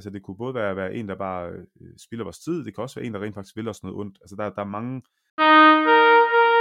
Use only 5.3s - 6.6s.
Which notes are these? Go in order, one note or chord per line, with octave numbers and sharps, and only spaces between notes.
D#4
A#4
A#4